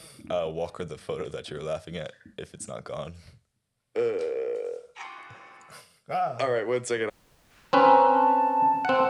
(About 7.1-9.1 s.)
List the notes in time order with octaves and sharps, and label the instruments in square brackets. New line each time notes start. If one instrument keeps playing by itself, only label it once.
[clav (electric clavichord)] C4 C#4 B4 [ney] A#5
[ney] A5
[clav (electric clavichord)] C4 F#5